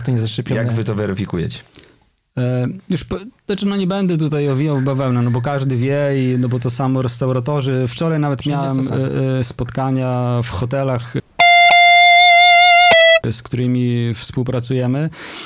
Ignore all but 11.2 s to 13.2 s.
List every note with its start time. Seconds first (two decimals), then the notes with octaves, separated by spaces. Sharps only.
11.40 F5
11.71 F5
12.92 E5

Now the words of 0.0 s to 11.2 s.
kto nie zaszczepiony? Jak wy to weryfikujecie? E, Już, znaczy no nie będę tutaj owijał w bawełnę, no bo każdy wie i no bo to samo restauratorzy. Wczoraj nawet Wszędzie miałem e, e, spotkania w hotelach,